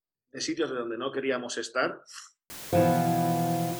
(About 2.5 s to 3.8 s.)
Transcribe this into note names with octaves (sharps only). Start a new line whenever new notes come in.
B2 E3 F3